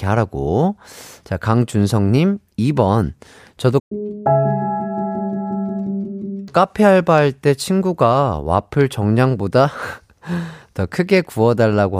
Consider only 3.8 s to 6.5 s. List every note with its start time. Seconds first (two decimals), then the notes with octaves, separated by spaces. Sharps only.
3.91 G#3
4.09 G#3
4.26 C#3 E5 G#5
4.44 G3
4.62 G3
4.80 G3
4.97 G3
5.15 G3
5.33 G3
5.50 G3
5.68 G3
5.86 G3
6.04 G3
6.22 G3